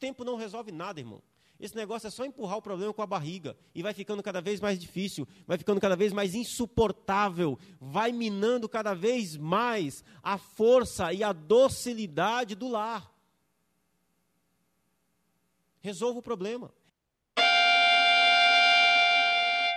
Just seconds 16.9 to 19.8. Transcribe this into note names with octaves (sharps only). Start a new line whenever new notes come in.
F5 G5